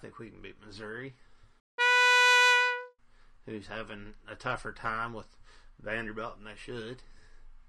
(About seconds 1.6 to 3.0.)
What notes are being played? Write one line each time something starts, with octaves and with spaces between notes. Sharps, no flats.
B4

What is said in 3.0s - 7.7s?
who's having a tougher time with Vanderbilt than they should.